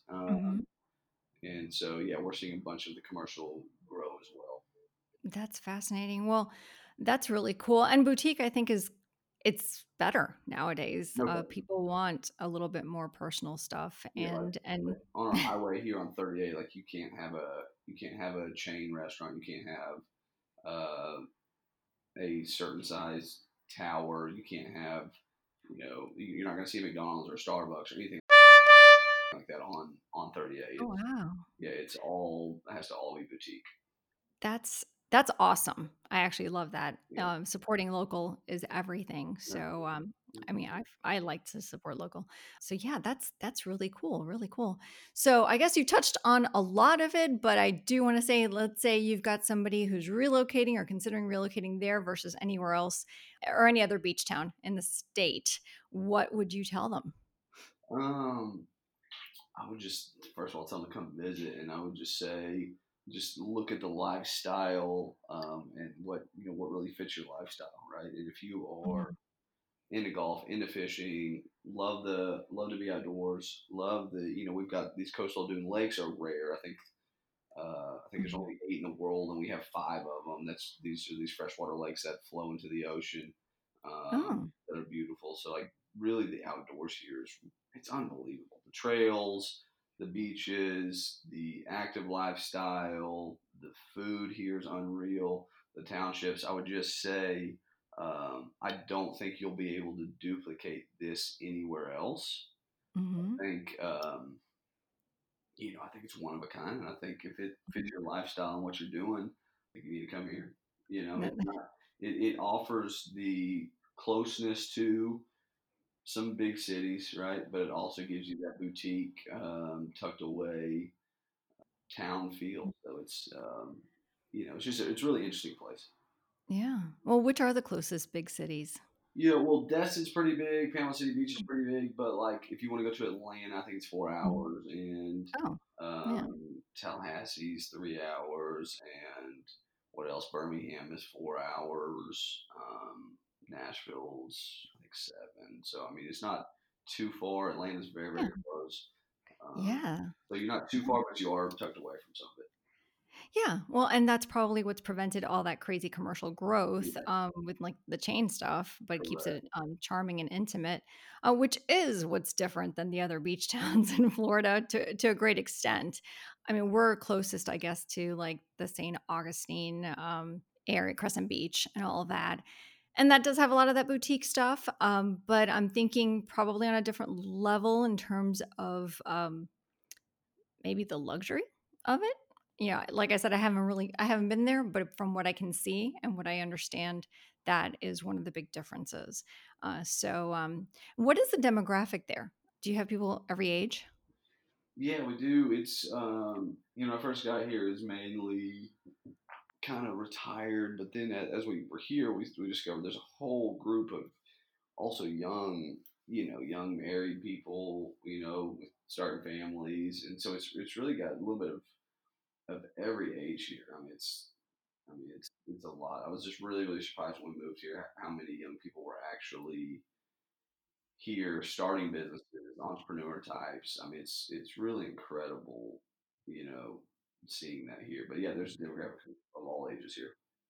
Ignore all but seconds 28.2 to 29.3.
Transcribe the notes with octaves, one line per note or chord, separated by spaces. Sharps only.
D5
D5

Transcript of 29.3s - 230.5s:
like that on on 38. oh wow, Yeah, it's all it has to all be boutique. that's that's awesome. I actually love that. Yeah. Um, supporting local is everything. So, um, I mean, I I like to support local. So yeah, that's that's really cool, really cool. So I guess you touched on a lot of it, but I do want to say, let's say you've got somebody who's relocating or considering relocating there versus anywhere else or any other beach town in the state. What would you tell them? Um, I would just first of all tell them to come visit, and I would just say just look at the lifestyle um, and what you know what really fits your lifestyle, right? And if you are into golf, into fishing, love the love to be outdoors, love the you know we've got these coastal dune lakes are rare. I think uh, I think there's Mhm. only eight in the world, and we have five of them. That's these are these freshwater lakes that flow into the ocean um, Oh, that are beautiful. So like really the outdoors here is it's unbelievable. The trails, the beaches, the active lifestyle, the food here is unreal. The townships, I would just say, um, I don't think you'll be able to duplicate this anywhere else. hmm I think, um, you know, I think it's one of a kind, and I think if it fits your lifestyle and what you're doing, I think you need to come here. You know, it, it offers the closeness to some big cities, right? But it also gives you that boutique, um, tucked away town feel. So it's, um, you know, it's just a, it's a really interesting place. Yeah. Well, which are the closest big cities? Yeah, well, Destin's pretty big. Panama City Beach is pretty big, but like if you want to go to Atlanta, I think it's four hours, and Oh, yeah. um, Tallahassee's three hours, and what else? Birmingham is four hours. Um, Nashville's I think seven. So I mean, it's not too far. Atlanta's very very yeah. close. Um, yeah. So you're not too far, but you are tucked away from some of it. Yeah, well, and that's probably what's prevented all that crazy commercial growth um, with like the chain stuff, but it keeps it um, charming and intimate, uh, which is what's different than the other beach towns in Florida to to a great extent. I mean, we're closest, I guess, to like the St. Augustine um, area, Crescent Beach, and all of that. And that does have a lot of that boutique stuff, um, but I'm thinking probably on a different level in terms of um, maybe the luxury of it yeah, like I said, I haven't really, I haven't been there, but from what I can see and what I understand, that is one of the big differences. Uh, so, um, what is the demographic there? Do you have people every age? Yeah, we do. It's um, you know, I first got here is mainly kind of retired, but then as we were here, we we discovered there's a whole group of also young, you know, young married people, you know, starting families, and so it's it's really got a little bit of of every age here. I mean, it's I mean, it's it's a lot. I was just really really surprised when we moved here how many young people were actually here starting businesses, entrepreneur types. I mean, it's it's really incredible, you know, seeing that here. But yeah, there's demographics of all ages here.